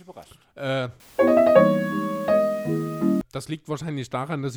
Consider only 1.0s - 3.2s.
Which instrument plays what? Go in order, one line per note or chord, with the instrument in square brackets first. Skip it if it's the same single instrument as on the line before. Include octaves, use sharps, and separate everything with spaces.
[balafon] B3 E4 G4 [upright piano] C#5
[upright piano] D#5
E5
D#5
[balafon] E3 G3 A#3 D#4 [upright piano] C#5
[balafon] G#3 D#4 G4
[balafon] G#3 B3 G4 A#4 [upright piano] D#5
[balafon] D#3 A#3 E4 G#4
G3 A#3 C#4 E4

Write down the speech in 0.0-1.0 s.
ich überrascht. Äh,